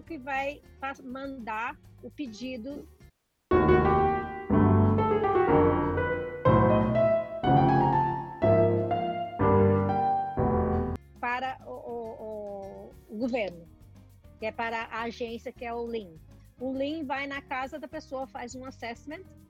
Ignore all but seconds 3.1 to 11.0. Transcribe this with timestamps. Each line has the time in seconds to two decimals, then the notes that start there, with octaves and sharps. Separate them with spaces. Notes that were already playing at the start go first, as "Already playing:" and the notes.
3.51 F1 D#2 D#3 F#4
3.69 F#4
3.85 G4
4.50 G1 G2 D3 F#3 A3
4.98 A4
5.11 G#4
5.24 G4
5.35 F#4
5.47 F#1 F2 D3 A#4
5.97 B4
6.45 B1 A2 F#3 C5
6.70 D#5
6.95 E5
7.43 F1 F2 C#3 F3 F#5
7.57 G5
7.69 G#5
7.81 A#5
7.93 A5
8.42 G#2 F3 A#3 E5
8.91 F5
9.39 G2 D3 G3 A#3 D4
9.89 G5
10.37 F1 E2 B2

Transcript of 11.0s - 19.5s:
para o, o- o- o governo, que é para a agência que é o LIN. O LIN vai na casa da pessoa, faz um assessment